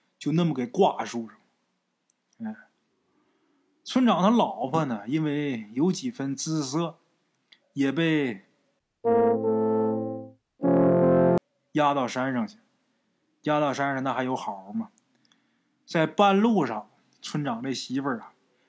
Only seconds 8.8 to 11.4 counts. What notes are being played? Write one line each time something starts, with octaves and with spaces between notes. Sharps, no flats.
A2 A3 A#3 C4 A#4
A3 A4
C3 F3 A3 C4 C#4
C4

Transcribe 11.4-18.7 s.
押到山上去。押到山上那还有好吗？在半路上。村长这媳妇儿啊，